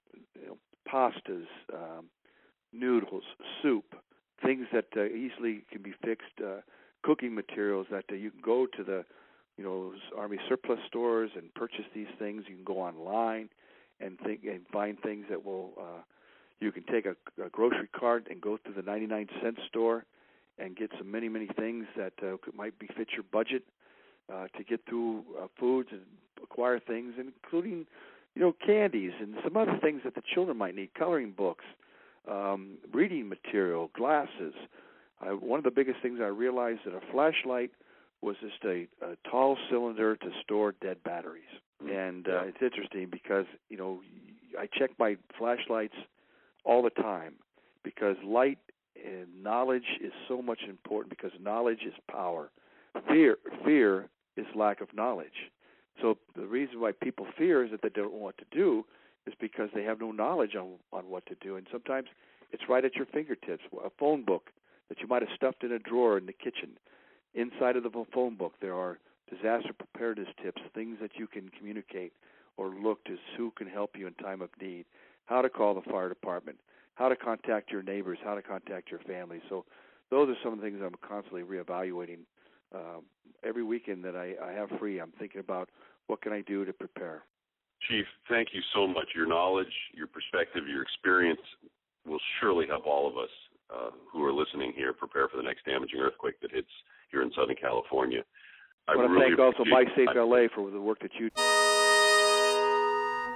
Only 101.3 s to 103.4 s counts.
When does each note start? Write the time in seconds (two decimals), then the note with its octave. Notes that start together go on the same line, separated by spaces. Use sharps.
101.38 B3 G#4 D#5 A#5